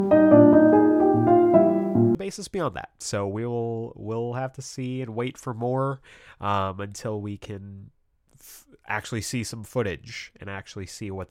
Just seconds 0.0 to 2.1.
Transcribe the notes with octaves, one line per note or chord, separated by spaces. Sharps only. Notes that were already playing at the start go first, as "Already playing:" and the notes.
Already playing: G3
D#4 D#5
A#2 D4 D5
D#4 D#5
D#4 G#4 G#5
G4 G5
A#2
F4 F5
G3 E4 E5
A#2